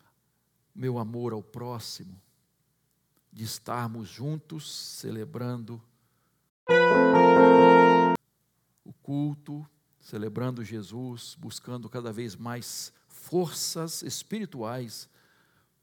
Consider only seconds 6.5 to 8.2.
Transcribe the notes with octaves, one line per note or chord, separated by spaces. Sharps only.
F3 B4
A3 C4
F3 A#4
A3 C4
F3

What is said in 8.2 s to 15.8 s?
o culto, celebrando Jesus, buscando cada vez mais forças espirituais